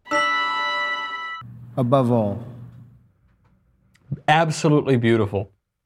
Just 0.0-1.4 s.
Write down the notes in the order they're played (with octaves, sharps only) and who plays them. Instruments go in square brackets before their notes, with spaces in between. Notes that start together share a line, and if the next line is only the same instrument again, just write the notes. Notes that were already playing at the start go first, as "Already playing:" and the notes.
[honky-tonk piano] D4 [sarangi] B5 [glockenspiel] E6 B6 F#7